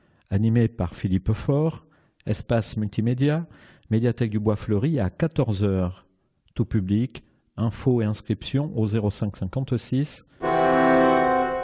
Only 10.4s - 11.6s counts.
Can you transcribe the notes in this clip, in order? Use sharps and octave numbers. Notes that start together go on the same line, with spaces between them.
F2 C3 E3 C4 F#4